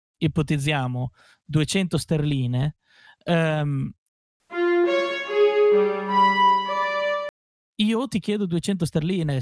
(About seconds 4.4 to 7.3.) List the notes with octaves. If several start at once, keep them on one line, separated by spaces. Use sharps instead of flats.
F4
C#5
G#4
G3
B5
D5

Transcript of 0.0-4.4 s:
ipotizziamo, 200 sterline, um,